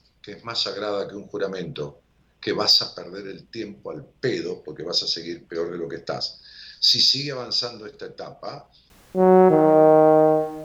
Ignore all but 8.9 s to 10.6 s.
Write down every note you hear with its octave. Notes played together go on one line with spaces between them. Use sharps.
F#3
D#3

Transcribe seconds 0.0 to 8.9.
que es más sagrada que un juramento, que vas a perder el tiempo al pedo porque vas a seguir peor de lo que estás. Si sigue avanzando esta etapa,